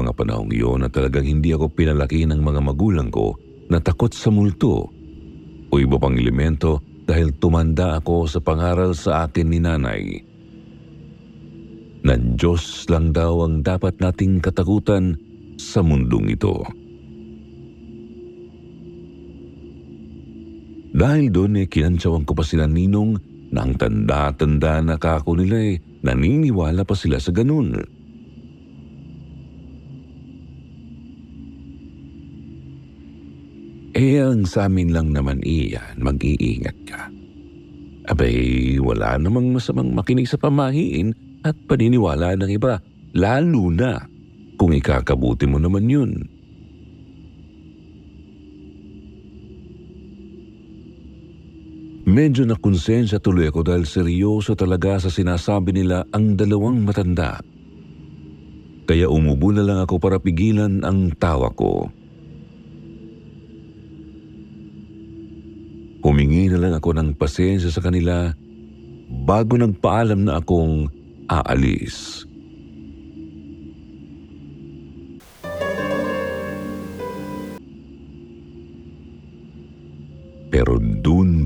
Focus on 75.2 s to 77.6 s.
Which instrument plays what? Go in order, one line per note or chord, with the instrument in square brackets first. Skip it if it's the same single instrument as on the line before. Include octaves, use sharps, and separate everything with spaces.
[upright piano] F2 [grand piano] D5
[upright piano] G3 [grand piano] C#5
[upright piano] D3 [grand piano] C5
[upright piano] A#3 [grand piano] C#5
[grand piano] C5
[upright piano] F2
G3
D3
A#3
F2
[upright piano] G3 [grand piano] B4
[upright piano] D3
A#3